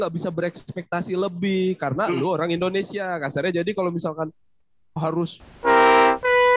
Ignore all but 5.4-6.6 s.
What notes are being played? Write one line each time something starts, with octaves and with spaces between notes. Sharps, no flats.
C4 E4 G4 A#4
B4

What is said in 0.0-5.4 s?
nggak bisa berekspektasi lebih karena hmm. lu orang Indonesia kasarnya. Jadi kalau misalkan harus